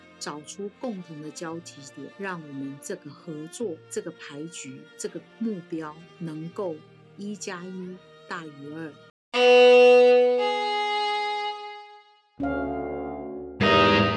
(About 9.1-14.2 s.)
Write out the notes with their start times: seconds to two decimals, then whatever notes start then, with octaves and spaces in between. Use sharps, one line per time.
9.33 B3
10.39 G#4
12.40 D2 C#4 F5
13.61 E2 G#2 G3 D#4 A#4 E5 A#5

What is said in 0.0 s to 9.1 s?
找出共同的交集点，让我们这个合作、这个牌局、这个目标能够一加一大于二